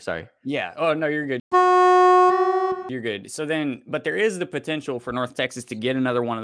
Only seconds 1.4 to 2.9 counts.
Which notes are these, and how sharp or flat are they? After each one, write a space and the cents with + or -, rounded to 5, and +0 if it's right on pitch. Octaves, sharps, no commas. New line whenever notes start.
F#4 -25
F#4 +35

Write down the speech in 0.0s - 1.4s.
Sorry. Yeah. Oh no, you're good.